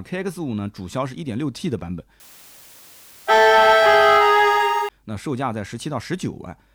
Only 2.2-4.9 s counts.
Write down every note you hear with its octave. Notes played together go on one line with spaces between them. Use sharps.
A4 E5 G5
G#4
A#5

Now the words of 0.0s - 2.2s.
KX 五呢主销是一点六 T 的版本，